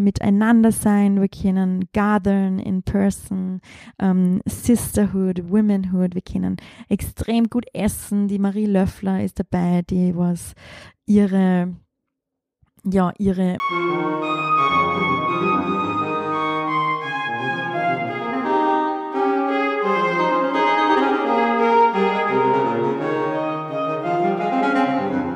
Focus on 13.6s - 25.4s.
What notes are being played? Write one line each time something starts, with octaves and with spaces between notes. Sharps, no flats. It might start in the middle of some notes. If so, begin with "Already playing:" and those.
Already playing: C#6
F3
D#3
D#6
C#3 C#6
F2
F2
G2 C#6
C3
D#3
F3 D#6
G2
F2
G2 D#6
G#2
D#3
C#6
C6
C#3 G#5
A#2
C3 G#5
F3
F3
D#3 F5
C3
A#2
G#4
A#3
C4
D#4 G4
C#4 G4
G#4
G3 C5
F3
F3
D#4
C#4
C#4
D#4 G#4
D#4
D#4
D#4 G4
C4
C#4
C#4
A#3 G#4
A#4
G3 G#4
G#3
C3 A#4
C3
C#3
A#2
C#3
D#3 C#5
D#5
C#3 D#5
D#3
F3 F5
G3
G#3 F5
C4
C#4
C4
C#3
G2
F2